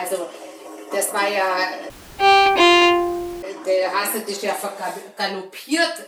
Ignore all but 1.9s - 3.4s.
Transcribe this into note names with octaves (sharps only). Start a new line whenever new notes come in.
G4
F4